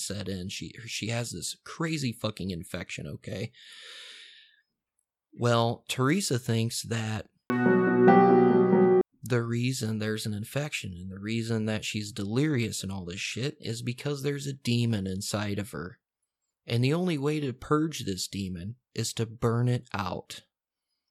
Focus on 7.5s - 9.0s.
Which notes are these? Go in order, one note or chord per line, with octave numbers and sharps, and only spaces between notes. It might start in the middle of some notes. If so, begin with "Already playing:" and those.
Already playing: B2 F#4
F#3
B2
F#3 G4
B2
F#3
F#3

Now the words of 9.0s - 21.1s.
the reason there's an infection and the reason that she's delirious and all this shit is because there's a demon inside of her. And the only way to purge this demon is to burn it out.